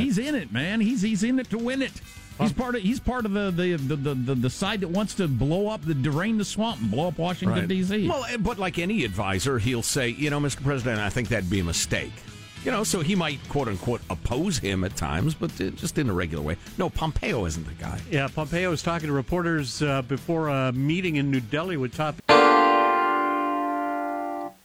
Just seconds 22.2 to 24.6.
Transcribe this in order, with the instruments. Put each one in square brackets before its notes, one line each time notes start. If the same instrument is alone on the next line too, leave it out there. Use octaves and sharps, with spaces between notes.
[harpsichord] D3 A#3 B3 [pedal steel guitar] D4 F4 G4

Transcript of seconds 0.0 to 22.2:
He's in it, man. He's he's in it to win it. He's part of he's part of the the, the, the, the, the side that wants to blow up the drain the swamp and blow up Washington Right. D.C. Well, eh, but like any advisor, he'll say, you know, Mr. President, I think that'd be a mistake. You know, so he might quote unquote oppose him at times, but uh, just in a regular way. No, Pompeo isn't the guy. Yeah, Pompeo was talking to reporters uh, before a meeting in New Delhi with top